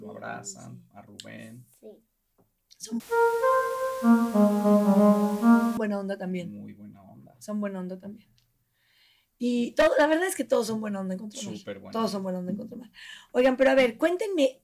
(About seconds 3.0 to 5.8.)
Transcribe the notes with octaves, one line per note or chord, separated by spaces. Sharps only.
A#4
C5
A#3
G#3
G#3
G3
G#3
A#3